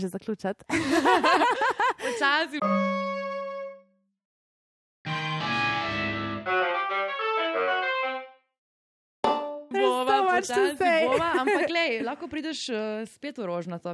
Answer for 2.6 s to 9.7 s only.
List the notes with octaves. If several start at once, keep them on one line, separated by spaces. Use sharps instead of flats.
G3 C#5
D#3 G5 C6 G6
A#1 C#3 E4 D5 G#5
G#1 D2 G#2 E5
F#3
F3
G4
G3
C#5
A4
E4
F#2
F#4
C5
C4
D4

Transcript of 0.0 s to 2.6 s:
že zaključiti? Počasi